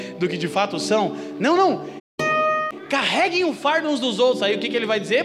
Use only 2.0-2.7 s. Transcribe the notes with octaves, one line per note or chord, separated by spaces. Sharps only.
D#5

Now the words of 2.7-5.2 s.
Carreguem o fardo uns dos outros. Aí o que, que ele vai dizer?